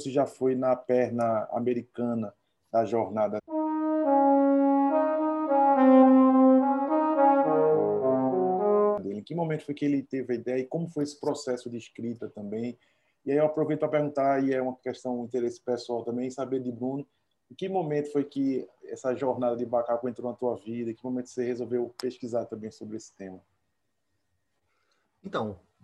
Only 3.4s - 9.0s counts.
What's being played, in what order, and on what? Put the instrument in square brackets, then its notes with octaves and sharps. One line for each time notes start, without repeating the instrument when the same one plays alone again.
[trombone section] D#4
C#4
D#4
D#4
C#4
C4
C4
C4
C#4
D#4
C#4
D#3
G#2
C3
F#3
G#3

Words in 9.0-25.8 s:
dele? Em que momento foi que ele teve a ideia e como foi esse processo de escrita também? E aí eu aproveito para perguntar, e é uma questão de interesse pessoal também, saber de Bruno, em que momento foi que essa jornada de Bacaco entrou na tua vida? Em que momento você resolveu pesquisar também sobre esse tema? Então,